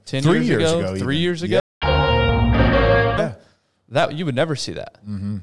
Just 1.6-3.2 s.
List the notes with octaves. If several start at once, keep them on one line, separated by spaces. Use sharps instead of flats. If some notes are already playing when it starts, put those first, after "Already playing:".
D2 C4 F4 A#4 G#5
A#2
B1 G#2 A#3
A1 F#2 F3 C4 D#4
A#3 C#5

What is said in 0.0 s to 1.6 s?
10 three years, years ago, ago three years ago.